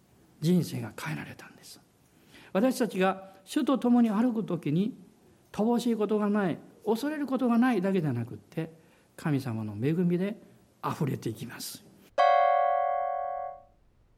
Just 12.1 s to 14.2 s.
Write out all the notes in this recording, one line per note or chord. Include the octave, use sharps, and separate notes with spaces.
C#5 D5 F5 F#5 C#6